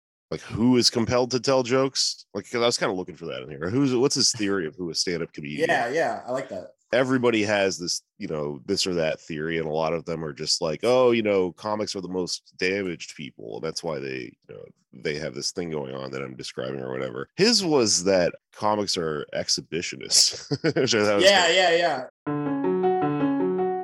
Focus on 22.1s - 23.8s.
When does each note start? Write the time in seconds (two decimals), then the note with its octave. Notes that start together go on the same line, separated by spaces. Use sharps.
22.27 D3
22.46 C#4
22.64 F#3
22.83 F#4
23.02 D3
23.20 C#4
23.40 F#3
23.58 F#4